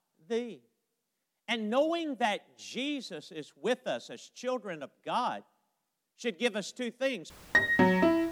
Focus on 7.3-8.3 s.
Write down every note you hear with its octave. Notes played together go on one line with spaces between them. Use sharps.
A#6
F#3
E4